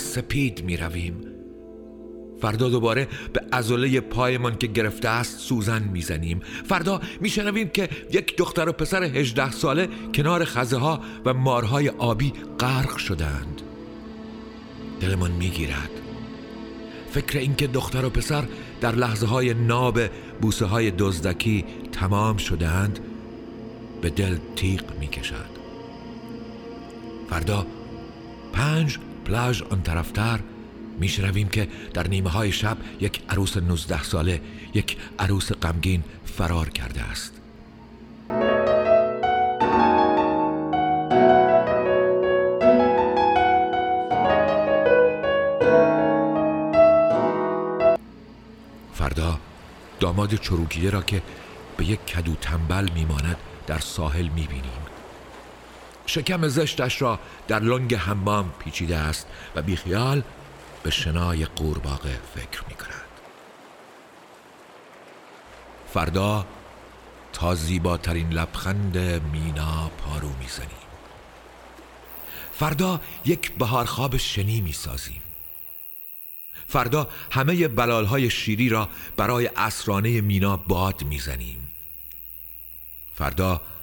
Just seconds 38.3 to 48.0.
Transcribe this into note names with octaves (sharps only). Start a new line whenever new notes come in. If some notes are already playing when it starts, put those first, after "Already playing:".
Already playing: B2 A3 D#4 A4
C#5
D#5
D#5
E5
F#5
D#2 D#3 G#3 C#4 F#4 A5
A5
G#5
G#5
A5
F#5
B2 F#3 A3 E4 F#5
F#5
E5
D#5
C#5
C#5
A2 F#3 B3 E5
G#5
A5
G#5
F#5
F#5
D#3 G#3 C#4 F#5
C#5
D#5
D#5
C#5
B4
C#5
D#3 A3 C#4 B4
C#5
D#5
E5
E3 G#3 B3 D#4 F#4
E5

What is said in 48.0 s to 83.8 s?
فردا داماد چروکیده را که به یک کدو تنبل میماند در ساحل می‌بینیم. شکم زشتش را در لنگ حمام پیچیده است و بیخیال به شنای قورباغه فکر می‌کند. فردا تا زیباترین لبخند مینا پارو می‌زنیم. فردا یک بهارخواب شنی می‌سازیم. فردا همه بلالهای شیری را برای اسرانه مینا باد می‌زنیم. فردا